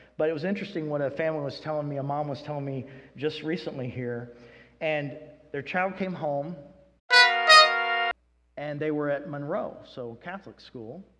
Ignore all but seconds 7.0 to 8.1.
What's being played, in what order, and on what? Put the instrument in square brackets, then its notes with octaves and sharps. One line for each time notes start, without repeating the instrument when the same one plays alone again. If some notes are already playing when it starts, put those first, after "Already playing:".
[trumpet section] B3 F#4 A#4 F5 [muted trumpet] B4
[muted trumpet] D#5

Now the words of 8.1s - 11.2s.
and they were at Monroe, so Catholic school.